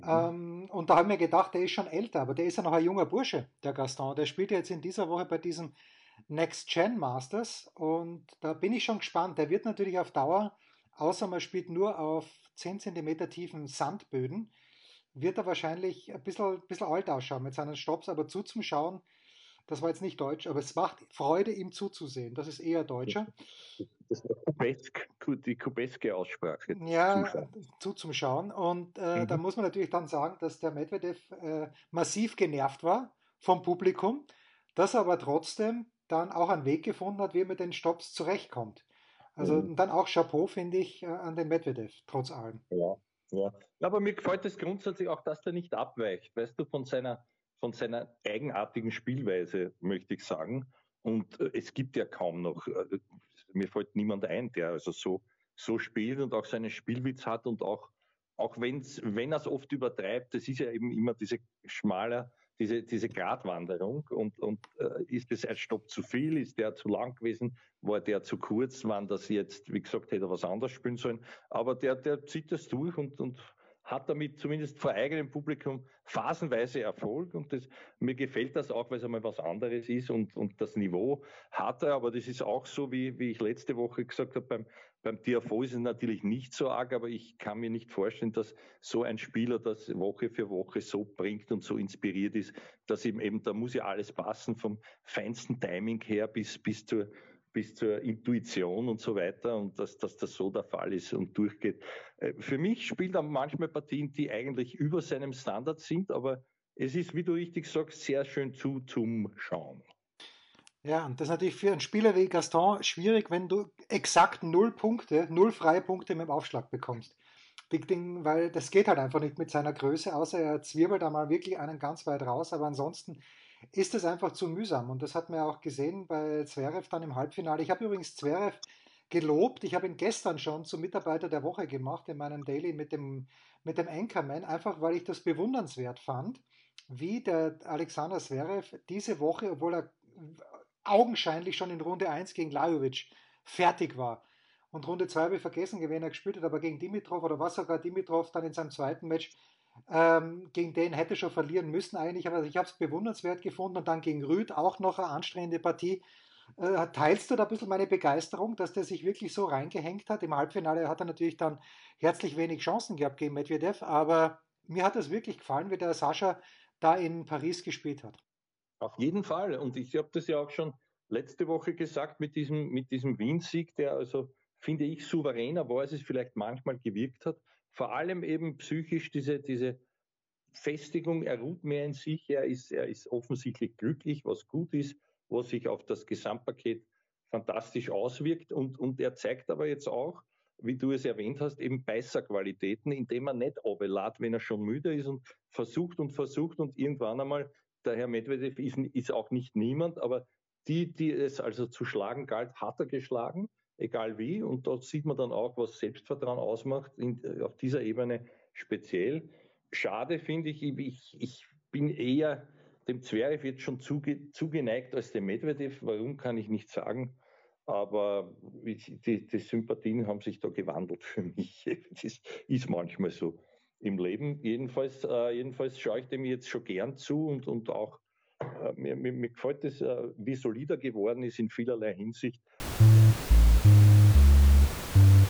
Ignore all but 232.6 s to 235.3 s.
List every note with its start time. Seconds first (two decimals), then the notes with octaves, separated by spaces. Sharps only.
232.80 A2
233.30 A1
233.64 G#2
234.14 C#2
234.95 G2